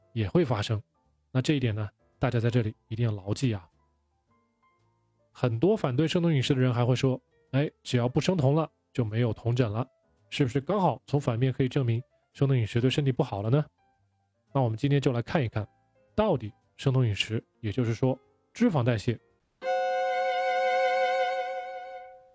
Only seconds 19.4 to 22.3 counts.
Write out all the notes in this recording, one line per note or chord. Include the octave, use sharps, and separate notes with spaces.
C5 F#5